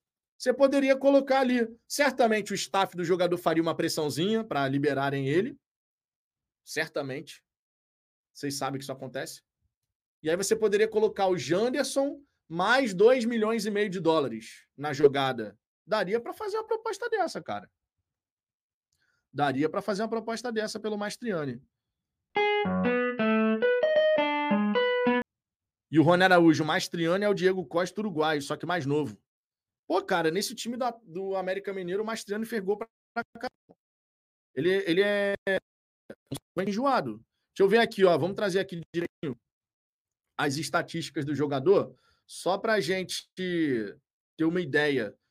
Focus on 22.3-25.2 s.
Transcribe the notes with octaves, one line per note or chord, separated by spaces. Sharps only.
G#4
F#2
B3
A3
B4
D#5
D#5
D4
G#3
B4
B3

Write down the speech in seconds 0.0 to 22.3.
você poderia colocar ali. Certamente o staff do jogador faria uma pressãozinha para liberarem ele. Certamente. Vocês sabem que isso acontece. E aí você poderia colocar o Janderson mais 2 milhões e meio de dólares na jogada. Daria para fazer uma proposta dessa, cara. Daria para fazer uma proposta dessa pelo Mastriani.